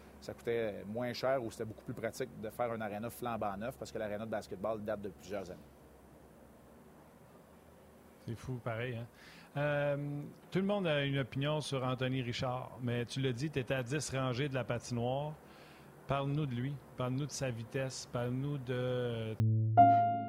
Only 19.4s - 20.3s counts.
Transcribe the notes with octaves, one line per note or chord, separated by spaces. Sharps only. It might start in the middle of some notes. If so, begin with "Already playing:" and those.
Already playing: A2
F5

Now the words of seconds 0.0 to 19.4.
Ça coûtait moins cher ou c'était beaucoup plus pratique de faire un aréna flambant neuf parce que l'aréna de basketball date de plusieurs années. C'est fou, pareil. Hein? Euh, tout le monde a une opinion sur Anthony Richard, mais tu l'as dit, tu étais à 10 rangées de la patinoire. Parle-nous de lui, parle-nous de sa vitesse, parle-nous de.